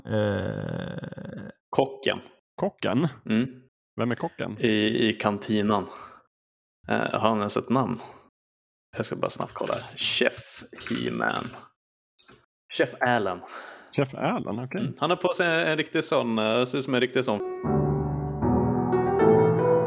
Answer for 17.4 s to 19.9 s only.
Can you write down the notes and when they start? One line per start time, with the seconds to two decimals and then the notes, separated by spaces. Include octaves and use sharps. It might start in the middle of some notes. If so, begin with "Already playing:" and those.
Already playing: F#4
17.64 E1 D2 D3 G3
18.42 E1 E2 B2 F#3
18.92 F#4
19.06 G4
19.19 B1 A2 E3 A4
19.59 B4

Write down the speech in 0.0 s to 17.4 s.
Eh... Kocken. Kocken? Mm. Vem är kocken? I, I kantinan. Eh, har han ens ett namn? Jag ska bara snabbt kolla. Chef He-Man. Chef Allen. Chef Allen, okej. Mm. Han har på sig en, en riktig sån, eh, ser ut som en riktig sån